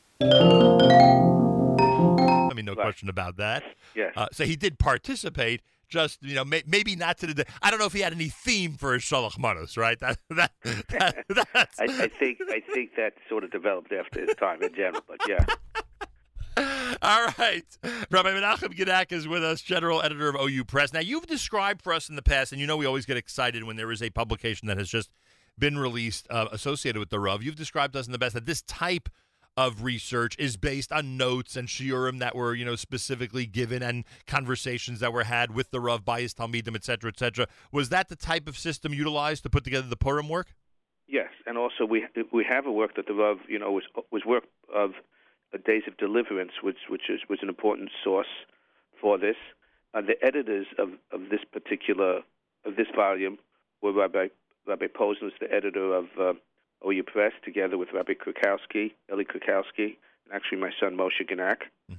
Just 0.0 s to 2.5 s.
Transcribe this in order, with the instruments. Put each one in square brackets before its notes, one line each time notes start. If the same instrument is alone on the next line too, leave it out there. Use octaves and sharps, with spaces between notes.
[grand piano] C3 [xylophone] D5
[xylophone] C5
[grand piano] F3 [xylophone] A#4
[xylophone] A#4
[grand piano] A#3 [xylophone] C5
[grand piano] C3 [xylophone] C5
[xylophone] F5
[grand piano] C3 [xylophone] G5
[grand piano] F3
A#3
C3
[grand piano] G4 [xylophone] A#5
[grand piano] F3
[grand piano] C4 [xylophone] G5
[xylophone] A#5